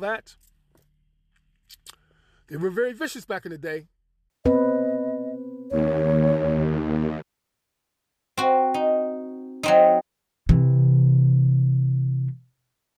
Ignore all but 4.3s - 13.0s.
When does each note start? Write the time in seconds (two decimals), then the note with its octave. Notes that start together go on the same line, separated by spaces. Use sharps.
4.45 B3 C4 B4 D#5
5.71 D#2 C#5
8.37 C4 F#4
8.74 D#4
9.63 F#3 C4 D#4
10.49 C3 E3